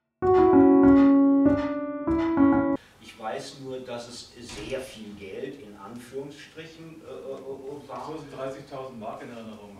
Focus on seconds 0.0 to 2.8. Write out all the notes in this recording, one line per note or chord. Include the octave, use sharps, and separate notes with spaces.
F#4
E4
C#4
C#4
D4
E4
C#4
C#4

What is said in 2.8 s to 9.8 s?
Ich weiß nur, dass es sehr viel Geld in Anführungsstrichen äh, äh war. So sind 30.000 Mark in Erinnerung.